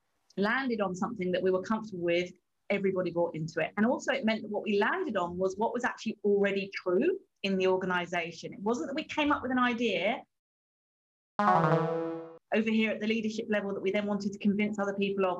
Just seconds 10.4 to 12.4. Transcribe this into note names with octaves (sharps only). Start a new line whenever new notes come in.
G#3
F#3
E3
D#3
E3